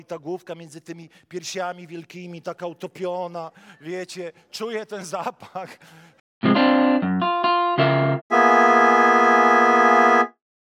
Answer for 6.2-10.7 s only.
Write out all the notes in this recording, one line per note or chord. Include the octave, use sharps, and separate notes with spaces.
A2 C3 F3 G3 G#3
C4 D4 F4
F#2
F4
F4
C#3 F4 A#4 E5
A#3 B3 F4 G#4 E5 G#5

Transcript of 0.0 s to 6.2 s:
ta główka między tymi piersiami wielkimi, taka utopiona, wiecie, czuję ten zapach